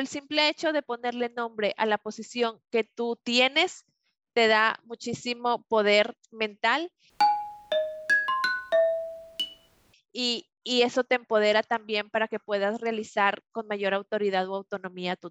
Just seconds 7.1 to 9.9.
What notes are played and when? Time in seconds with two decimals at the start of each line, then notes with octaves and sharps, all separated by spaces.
7.20 G#5
7.72 D#5
8.10 G#6
8.28 C6
8.44 F#6
8.72 E5
9.40 F#7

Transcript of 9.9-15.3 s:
y, eso te empodera también para que puedas realizar con mayor autoridad o autonomía tu